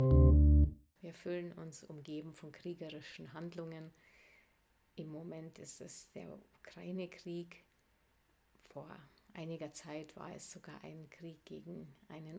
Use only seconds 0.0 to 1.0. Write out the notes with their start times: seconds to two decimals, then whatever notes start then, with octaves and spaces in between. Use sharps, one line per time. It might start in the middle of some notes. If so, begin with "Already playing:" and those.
Already playing: C3
0.11 D2